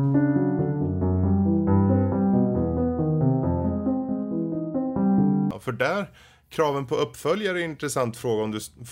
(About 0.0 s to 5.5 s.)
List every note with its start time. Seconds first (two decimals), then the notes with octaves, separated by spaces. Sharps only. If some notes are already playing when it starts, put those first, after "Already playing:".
Already playing: C#3
0.14 D4
0.36 F#3
0.59 D3
0.80 F#2
1.01 F#2
1.23 G3
1.45 E3
1.67 G2
1.89 C4
2.12 G3
2.33 B2
2.54 E2
2.77 B3
2.99 D#3
3.21 C3
3.43 F2
3.64 G#3
3.86 C4
4.09 G#3
4.31 E3
4.52 D#4
4.74 C4
4.96 G3
5.18 D3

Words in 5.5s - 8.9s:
Och för där, kraven på uppföljare är en intressant fråga om du